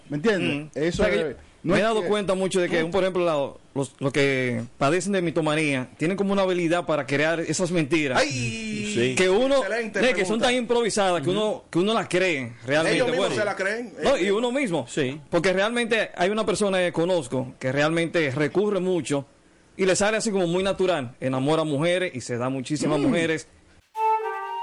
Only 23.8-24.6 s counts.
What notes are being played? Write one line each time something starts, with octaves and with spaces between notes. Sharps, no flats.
A4 A5
A4
G4 A#5
A5
A#5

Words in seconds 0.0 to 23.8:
¿Me entiendes? Eso O sea, que es- No me he dado que- cuenta mucho de que, un, por ejemplo, la- los, los que padecen de mitomanía tienen como una habilidad para crear esas mentiras. ¡Ay! Sí. Que uno, eh, que son tan improvisadas que uno que uno las cree realmente. Ellos mismos Bueno, se la creen. No, y uno mismo. Sí. Porque realmente hay una persona que conozco que realmente recurre mucho y le sale así como muy natural. Enamora a mujeres y se da muchísimas mujeres